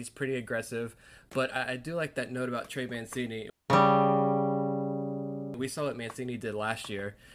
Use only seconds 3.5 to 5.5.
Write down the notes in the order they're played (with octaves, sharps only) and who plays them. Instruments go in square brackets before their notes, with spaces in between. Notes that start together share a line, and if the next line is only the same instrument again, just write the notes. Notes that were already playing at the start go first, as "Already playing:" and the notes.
[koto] C#3 G3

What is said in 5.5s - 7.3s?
We saw what Mancini did last year,